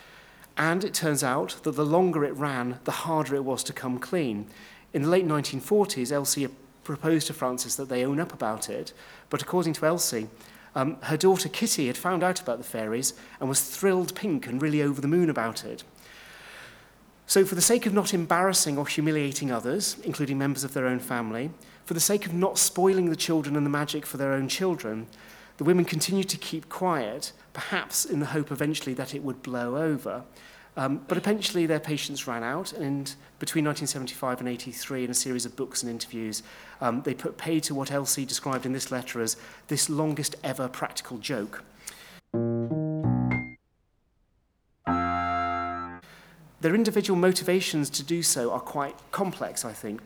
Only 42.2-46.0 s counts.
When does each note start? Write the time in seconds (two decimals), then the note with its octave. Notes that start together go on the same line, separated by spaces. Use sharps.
42.34 A#2
42.70 D#3
43.04 B1
43.31 C7
44.87 F2 F5 E6